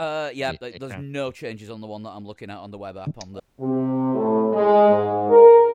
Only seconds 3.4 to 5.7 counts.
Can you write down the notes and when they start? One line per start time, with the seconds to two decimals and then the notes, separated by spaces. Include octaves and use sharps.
3.60 C3
4.15 A2
4.53 G#3
4.89 G#2
5.30 A#4